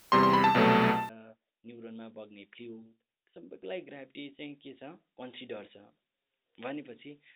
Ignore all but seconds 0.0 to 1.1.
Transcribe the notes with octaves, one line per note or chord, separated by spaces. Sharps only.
E2 C3 G3 C6
C6
B5
A5
C2 B2 F#3 A3